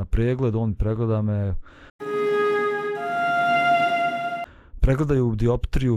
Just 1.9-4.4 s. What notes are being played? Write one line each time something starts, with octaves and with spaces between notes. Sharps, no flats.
G#4
F5